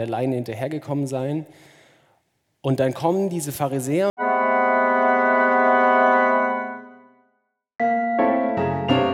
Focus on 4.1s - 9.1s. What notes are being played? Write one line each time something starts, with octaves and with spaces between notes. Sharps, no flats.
C3 G#3 A3 B3 F#5 B5
A#3 F5 B6
A3 C4 E4 A4 C#5
F#2 C#3 A#5
C3 B3 D4 C#5 F5 F7